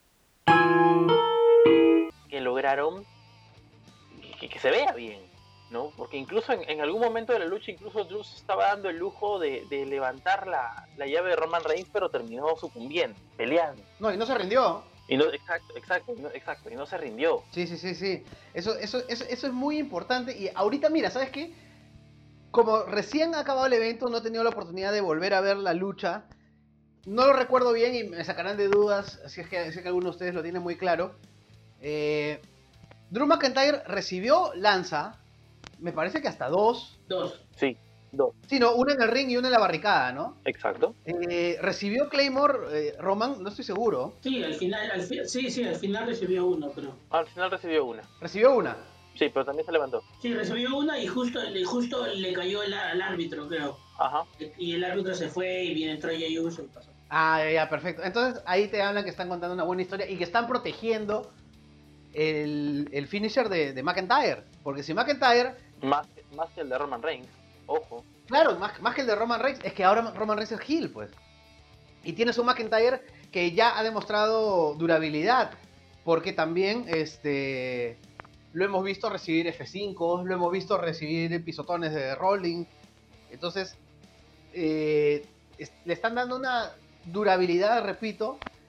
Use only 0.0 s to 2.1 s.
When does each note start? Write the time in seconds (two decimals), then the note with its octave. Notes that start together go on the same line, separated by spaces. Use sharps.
0.48 E3 F4 G#5 E6
1.09 A4 A#4
1.66 E4 G#4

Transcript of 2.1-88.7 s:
que- lograron que se vea bien, ¿no? Porque incluso en, en algún momento de la lucha, incluso Drew se estaba dando el lujo de, de levantar la, la llave de Roman Reigns, pero terminó sucumbiendo, peleando. No, y no se rindió. Y no, exacto, exacto, y no, exacto, y no se rindió. Sí, sí, sí, sí. Eso, eso, eso, eso es muy importante. Y ahorita, mira, ¿sabes qué? Como recién ha acabado el evento, no he tenido la oportunidad de volver a ver la lucha. No lo recuerdo bien y me sacarán de dudas si es que, si es que alguno de ustedes lo tiene muy claro. Eh, Drew McIntyre recibió lanza, me parece que hasta dos. Dos. Sí, dos, Sí, no, una en el ring y una en la barricada, ¿no? exacto. Eh, recibió Claymore eh, Roman, no estoy seguro. Sí, al final, al fi- sí, sí, al final recibió uno, pero. Al final recibió una. Recibió una. Sí, pero también se levantó. Sí, recibió una y justo, y justo le cayó el, al árbitro, creo. Ajá. Y el árbitro se fue y viene entró Jey Uso y pasó. Ah, ya, ya, perfecto. Entonces ahí te hablan que están contando una buena historia y que están protegiendo el, el finisher de, de McIntyre. Porque si McIntyre, Más, más que el de Roman Reigns. Ojo. claro, más, más que el de Roman Reigns, es que ahora Roman Reigns es heel, pues. Y tienes un McIntyre que ya ha demostrado durabilidad. Porque también este, lo hemos visto recibir F5, lo hemos visto recibir pisotones de rolling. Entonces, eh, es- le están dando una durabilidad, repito,